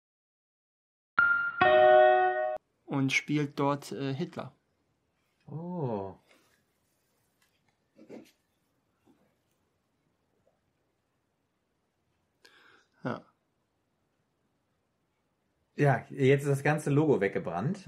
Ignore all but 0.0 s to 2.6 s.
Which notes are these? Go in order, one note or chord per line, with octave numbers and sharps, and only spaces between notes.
F6
F#4 D#5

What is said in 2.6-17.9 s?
und spielt dort äh, Hitler. Oh. Ja. Ja, jetzt ist das ganze Logo weggebrannt.